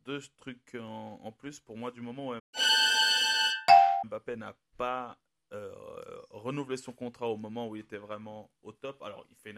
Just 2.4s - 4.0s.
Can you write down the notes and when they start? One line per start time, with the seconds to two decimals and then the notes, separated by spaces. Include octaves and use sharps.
2.59 A5 F#6 G6
3.68 F5 G5